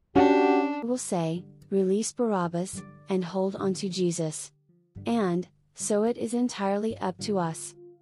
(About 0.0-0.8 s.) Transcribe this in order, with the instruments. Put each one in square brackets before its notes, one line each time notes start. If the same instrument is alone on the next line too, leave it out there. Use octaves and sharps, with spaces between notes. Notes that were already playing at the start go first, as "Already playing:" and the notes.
[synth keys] C#4 [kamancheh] D4 [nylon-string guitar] F#4 F#5 [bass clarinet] G4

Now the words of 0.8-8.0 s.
will say, release Barabbas, and hold on to Jesus. And, so it is entirely up to us.